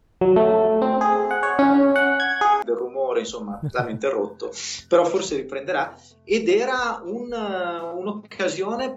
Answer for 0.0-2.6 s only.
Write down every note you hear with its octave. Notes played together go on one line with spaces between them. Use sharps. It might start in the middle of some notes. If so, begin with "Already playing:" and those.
F#3
A3
C4
G#4
F#5
C#5
C#4
F#5
G#6
G#4